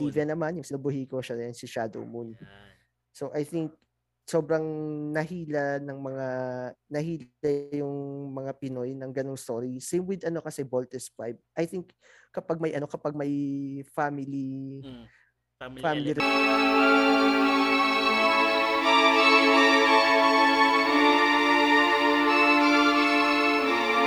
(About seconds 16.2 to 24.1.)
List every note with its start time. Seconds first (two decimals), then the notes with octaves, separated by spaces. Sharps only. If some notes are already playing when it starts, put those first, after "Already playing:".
Already playing: A3 C#4 G4 C#6 E6
16.76 D6 F6
17.45 C#6 E6
18.14 C#4 E4 A4
18.82 A#5 D6
19.17 C#6 E6
19.52 A#5 D6
19.85 A5 C#6
20.20 A5 C#6
20.89 D4 F4 A4 A#5 D6
22.27 C#6 E6
22.61 D6 F6
22.95 C#6 E6
23.64 A#3 C#4 F4 A4 A#5 D6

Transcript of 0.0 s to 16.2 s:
Steven naman, yung sinabuhi ko siya din si Shadow Moon. Yan. So I think sobrang nahila ng mga nahila yung mga Pinoy ng ganung story. Same with ano kasi Voltes 5. I think kapag may ano kapag may family Mm. Family, family elements.